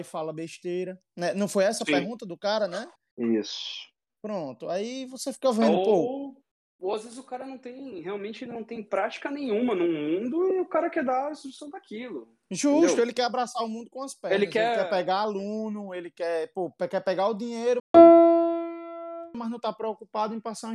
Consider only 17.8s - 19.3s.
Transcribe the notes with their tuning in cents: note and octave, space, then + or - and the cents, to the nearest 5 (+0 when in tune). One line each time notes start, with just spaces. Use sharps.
E4 +30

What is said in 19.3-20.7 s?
mas não está preocupado em passar uma